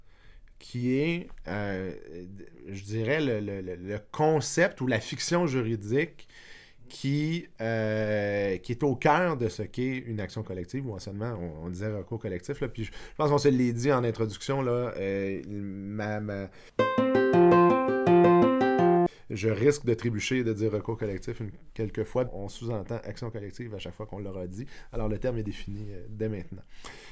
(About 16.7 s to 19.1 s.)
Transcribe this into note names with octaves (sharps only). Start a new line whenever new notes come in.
C5
C4
G4
F3
C5
C4
G4
F3
C5
C4
G4
F3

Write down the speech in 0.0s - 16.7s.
qui est, euh, je dirais, le, le- le- le concept ou la fiction juridique qui, euh, qui est au cœur de ce qu'est une action collective, ou anciennement, on, on disait recours collectif. Là, puis je, pense qu'on se l'est dit en introduction, là, euh,